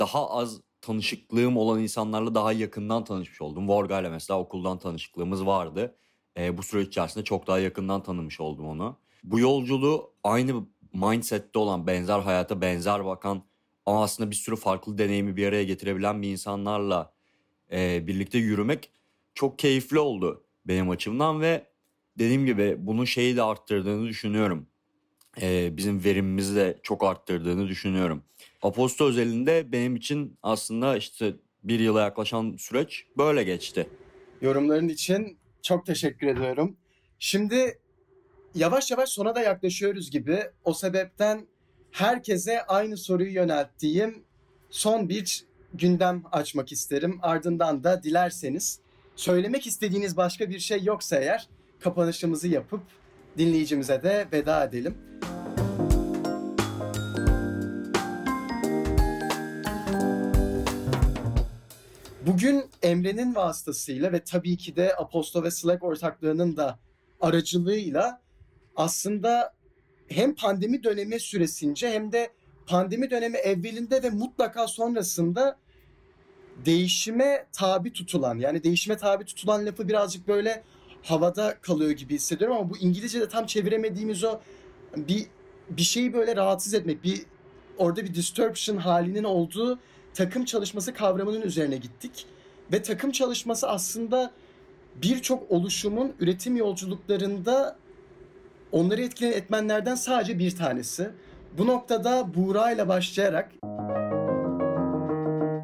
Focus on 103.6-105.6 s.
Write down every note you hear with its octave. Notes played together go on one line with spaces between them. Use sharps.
G#2
G#2
C#5
G#2 D#5
D#3 C#5
F2 C5
F2
D#3 C#5
F2
D#3
D#3
D#3
D#3